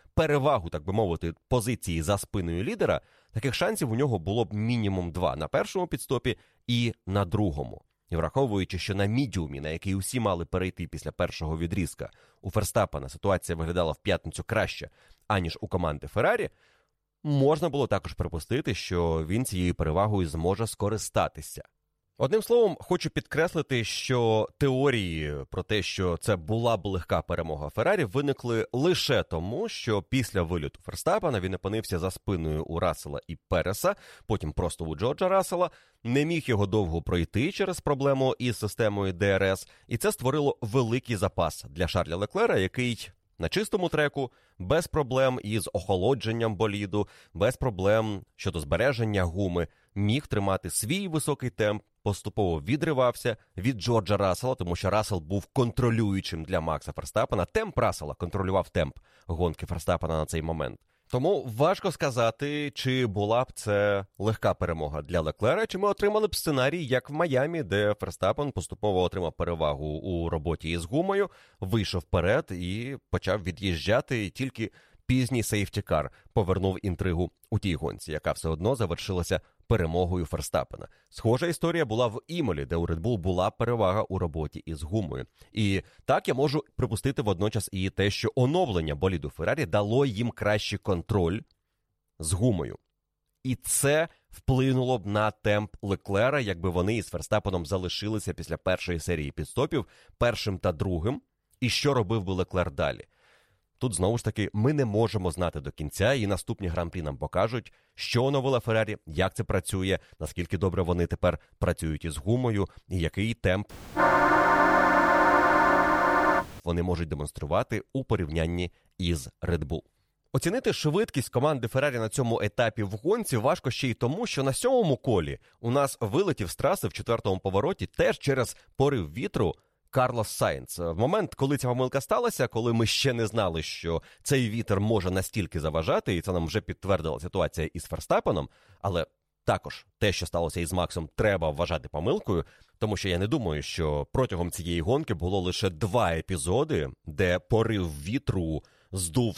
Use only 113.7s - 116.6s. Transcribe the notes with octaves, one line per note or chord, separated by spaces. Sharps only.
C3 F#3 D4 D#4 F4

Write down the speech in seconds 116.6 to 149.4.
вони можуть демонструвати у порівнянні із Red Bull. Оцінити швидкість команди Феррарі на цьому етапі в гонці важко ще й тому, що на сьомому колі у нас вилетів з траси в четвертому повороті теж через порив вітру Карлос Сайнц. В момент, коли ця помилка сталася, коли ми ще не знали, що цей вітер може настільки заважати, і це нам вже підтвердила ситуація із Ферстапеном, але також те, що сталося із Максом, треба вважати помилкою, тому що я не думаю, що протягом цієї гонки було лише два епізоди, де порив вітру здув